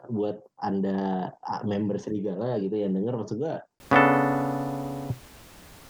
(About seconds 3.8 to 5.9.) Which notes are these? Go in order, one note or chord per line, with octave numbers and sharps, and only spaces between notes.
C#3 B3 D4 A4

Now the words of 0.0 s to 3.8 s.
buat anda member serigala gitu yang denger maksud gue